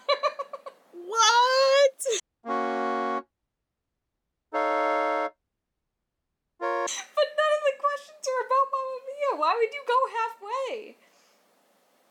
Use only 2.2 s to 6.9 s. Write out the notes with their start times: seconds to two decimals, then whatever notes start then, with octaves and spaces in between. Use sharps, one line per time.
2.45 A#3 C#4 F#4
4.53 D#4 A4 C#5 F5
6.61 F4 A#4 C#5